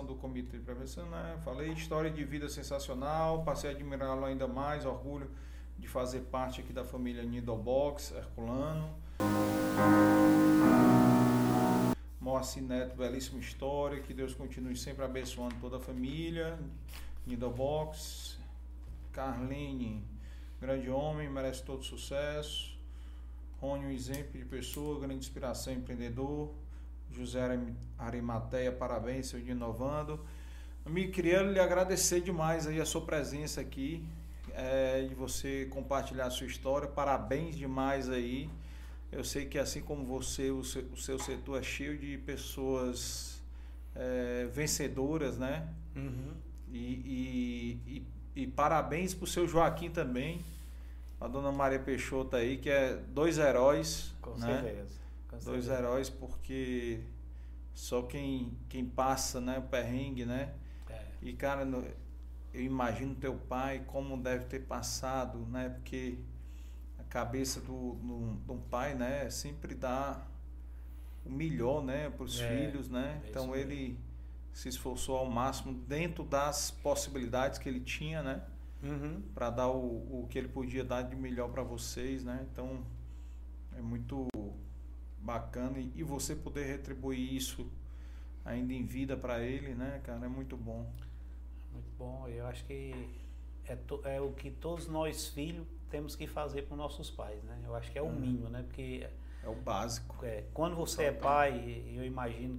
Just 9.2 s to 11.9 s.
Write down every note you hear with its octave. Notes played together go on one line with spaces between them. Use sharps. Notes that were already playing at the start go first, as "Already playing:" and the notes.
Already playing: G#2 D#3 G3 C4
G#2 D#3 G3 C4
C2 B2 F#3
C2 B2 F#3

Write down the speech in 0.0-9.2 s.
do comitê prevenção, né? Falei, história de vida sensacional, passei a admirá-lo ainda mais, orgulho de fazer parte aqui da família Nidobox, Herculano.